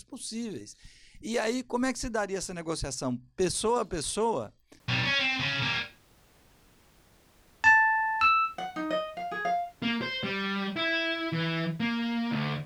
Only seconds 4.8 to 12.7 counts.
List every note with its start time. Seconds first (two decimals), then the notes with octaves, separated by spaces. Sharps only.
4.88 B1 G3
5.05 C#4
5.20 C4
5.40 C#3
5.63 G3 A#3
7.64 A5
8.21 E6
8.58 F#5
8.76 D#4
8.91 D#5
9.17 F5
9.31 G#4
9.45 F5
9.82 A#3
10.02 C5
10.23 G3
10.76 E4
11.32 E3
11.80 A#3
12.31 D2